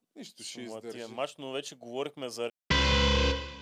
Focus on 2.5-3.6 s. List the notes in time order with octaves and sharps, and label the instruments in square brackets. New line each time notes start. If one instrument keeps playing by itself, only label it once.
[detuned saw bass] C#2 [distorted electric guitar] B4 C5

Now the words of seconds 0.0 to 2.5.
Нищо ще издържи. матч, но вече говорихме за